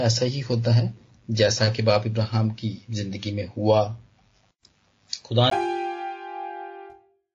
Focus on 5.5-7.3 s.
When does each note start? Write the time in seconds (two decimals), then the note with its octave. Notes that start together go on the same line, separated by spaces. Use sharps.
5.51 F4 G4 G5 G#5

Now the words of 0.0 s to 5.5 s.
ऐसा ही होता है, जैसा कि बाप इब्राहिम की ज़िंदगी में हुआ। खुदा